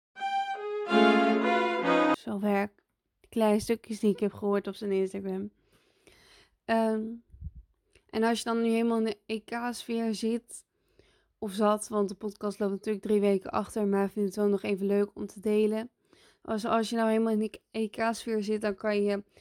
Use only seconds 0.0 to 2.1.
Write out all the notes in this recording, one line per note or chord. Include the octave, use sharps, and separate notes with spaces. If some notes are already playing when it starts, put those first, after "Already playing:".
G5
G#4
G#3 A3 C#4 F4 F5
F4 F#4 B4 F5
F3 C#4 D#4 B4